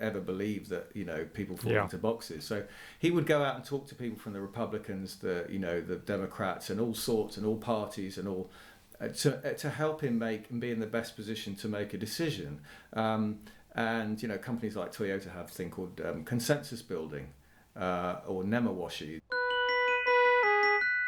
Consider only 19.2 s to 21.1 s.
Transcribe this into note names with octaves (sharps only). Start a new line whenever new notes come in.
B4 F#6
F#7
B6
D#7
B4 B6
B6
G#4 B6
B6
F#6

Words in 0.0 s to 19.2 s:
ever believe that you know people fall Yeah. into boxes. So he would go out and talk to people from the Republicans, the you know the Democrats, and all sorts, and all parties, and all uh, to uh, to help him make and be in the best position to make a decision. Um, and you know companies like Toyota have a thing called um, consensus building. Uh, or nemawashi,